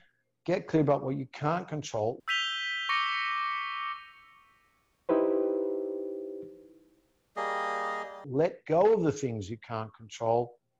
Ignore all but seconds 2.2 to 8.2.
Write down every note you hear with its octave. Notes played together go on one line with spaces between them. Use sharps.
E6 G6 B6 D#7 F7 G7
C#6 D6 A#6 C#7
D#4 E4 G4 B4 C5
G3 A#3 G#4 D#5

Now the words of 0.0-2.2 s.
Get clear about what you can't control.